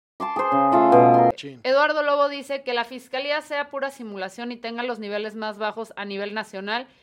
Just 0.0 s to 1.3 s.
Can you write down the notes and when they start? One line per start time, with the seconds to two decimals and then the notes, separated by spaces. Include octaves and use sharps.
0.20 A5 C6 D6
0.36 G#4 C5
0.52 C#3
0.72 A3 F4 A4
0.92 B2
1.14 A#4 C6